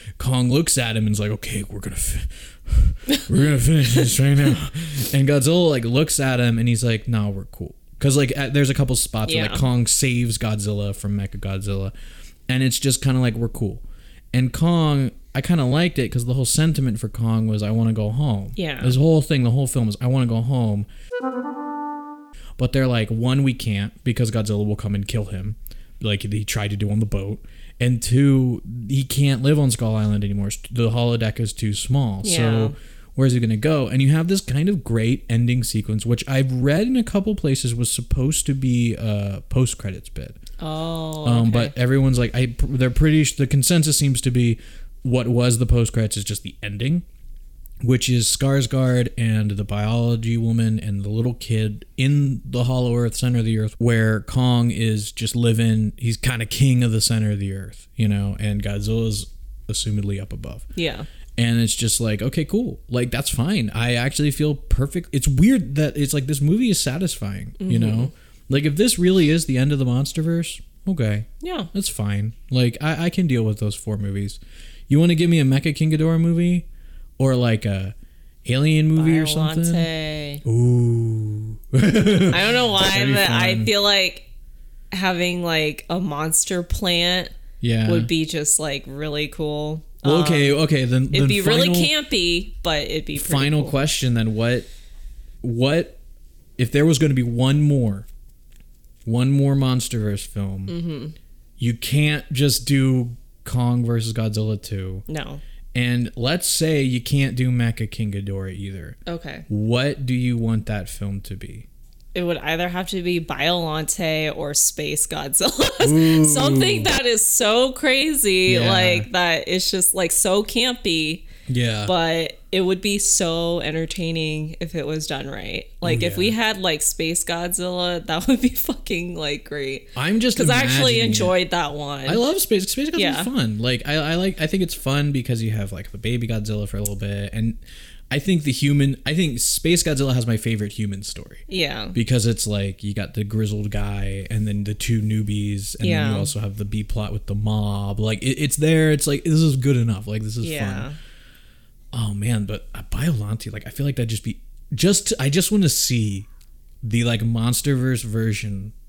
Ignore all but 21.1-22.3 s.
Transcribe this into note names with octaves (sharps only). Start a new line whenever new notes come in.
B4
C4
B3
D4
D4